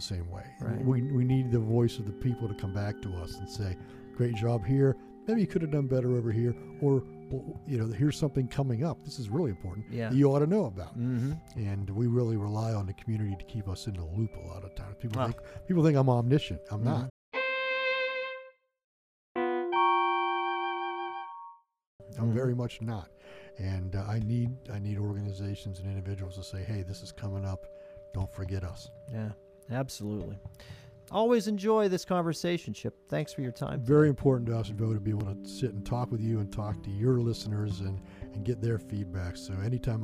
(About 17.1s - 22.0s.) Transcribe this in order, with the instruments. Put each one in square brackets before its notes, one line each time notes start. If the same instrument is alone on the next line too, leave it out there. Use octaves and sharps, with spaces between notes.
[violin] C5
[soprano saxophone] B3 [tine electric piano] F4
[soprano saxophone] G5 [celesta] A#5 C#6